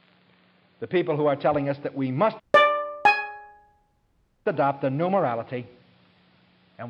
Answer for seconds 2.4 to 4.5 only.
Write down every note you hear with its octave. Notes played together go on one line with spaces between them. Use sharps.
D5
G#5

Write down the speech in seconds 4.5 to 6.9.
adopt the new morality, and